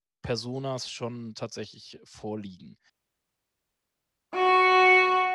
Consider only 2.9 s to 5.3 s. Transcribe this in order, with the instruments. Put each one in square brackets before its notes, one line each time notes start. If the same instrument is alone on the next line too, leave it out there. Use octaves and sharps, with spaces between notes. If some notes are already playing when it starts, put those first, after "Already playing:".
[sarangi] F#4 [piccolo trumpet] C#6